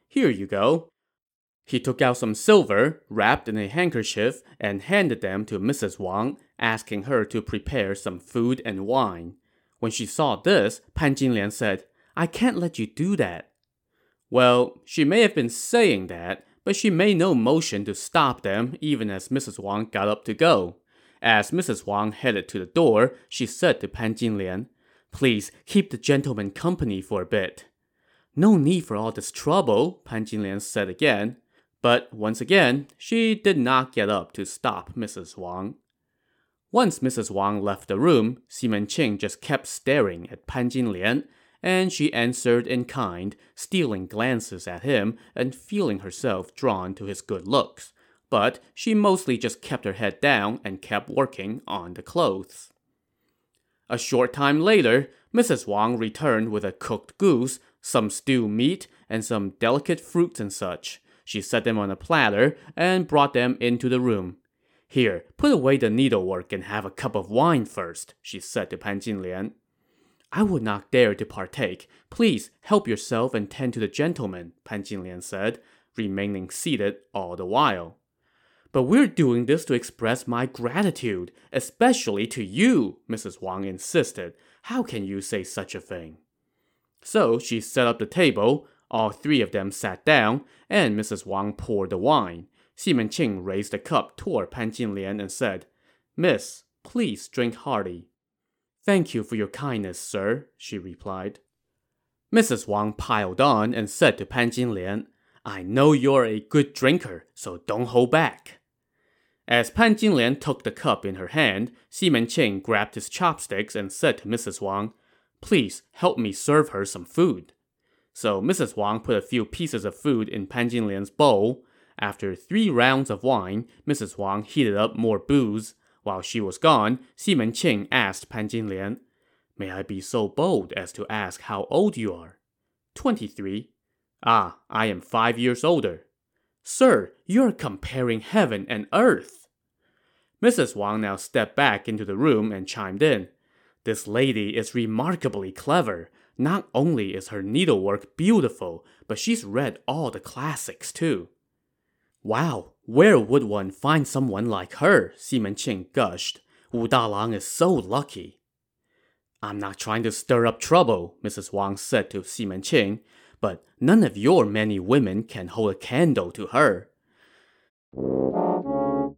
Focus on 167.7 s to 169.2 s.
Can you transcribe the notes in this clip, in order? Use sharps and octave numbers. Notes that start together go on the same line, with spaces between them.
C2 F2
F3 F#3 G#3 A3 D4 F4
D2 C#3 C#4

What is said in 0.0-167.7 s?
Here you go. He took out some silver, wrapped in a handkerchief, and handed them to Mrs. Wang, asking her to prepare some food and wine. When she saw this, Pan Jinlian said, I can't let you do that. Well, she may have been saying that, but she made no motion to stop them even as Mrs. Wang got up to go. As Mrs. Wang headed to the door, she said to Pan Jinlian, Please keep the gentleman company for a bit. No need for all this trouble, Pan Jinlian said again. But once again, she did not get up to stop Mrs. Wang. Once Mrs. Wang left the room, Xi Ching just kept staring at Pan Jinlian, and she answered in kind, stealing glances at him and feeling herself drawn to his good looks. But she mostly just kept her head down and kept working on the clothes. A short time later, Mrs. Wang returned with a cooked goose, some stewed meat, and some delicate fruits and such. She set them on a platter and brought them into the room. Here, put away the needlework and have a cup of wine first, she said to Pan Jinlian. I would not dare to partake. Please help yourself and tend to the gentleman, Pan Jinlian said, remaining seated all the while. But we're doing this to express my gratitude, especially to you, Mrs. Wang insisted. How can you say such a thing? So she set up the table, all three of them sat down, and Mrs. Wang poured the wine. Xi Ching raised a cup toward Pan Jinlian and said, Miss, please drink hearty. Thank you for your kindness, sir, she replied. Mrs. Wang piled on and said to Pan Jinlian, I know you're a good drinker, so don't hold back. As Pan Jinlian took the cup in her hand, Xi Ching grabbed his chopsticks and said to Mrs. Wang, Please help me serve her some food. So Mrs. Wang put a few pieces of food in Pan Jinlian's bowl. After three rounds of wine, Mrs. Wang heated up more booze. While she was gone, Xi Ching asked Pan Jinlian, May I be so bold as to ask how old you are? Twenty-three. Ah, I am five years older. Sir, you're comparing heaven and earth. Mrs. Wang now stepped back into the room and chimed in. This lady is remarkably clever. Not only is her needlework beautiful, but she's read all the classics too. Wow, where would one find someone like her? Xi Ching gushed. Wu Dalang is so lucky. I'm not trying to stir up trouble, Mrs. Wang said to Xi Ching, but none of your many women can hold a candle to her.